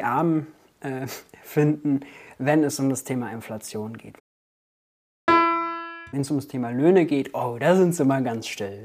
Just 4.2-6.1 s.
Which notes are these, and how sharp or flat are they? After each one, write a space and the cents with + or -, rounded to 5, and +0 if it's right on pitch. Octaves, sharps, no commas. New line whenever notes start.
E4 +25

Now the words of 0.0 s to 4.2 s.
Armen äh, finden, wenn es um das Thema Inflation geht.